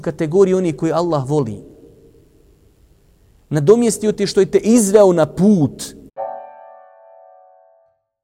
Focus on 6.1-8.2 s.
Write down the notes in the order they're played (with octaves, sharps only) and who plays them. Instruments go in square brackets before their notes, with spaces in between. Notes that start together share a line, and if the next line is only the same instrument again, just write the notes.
[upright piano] C#5 D5 E5 F#5 G5 A5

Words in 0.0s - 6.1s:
u kategoriji oni koji Allah voli. Nadomjestio ti je što je te izveo na put,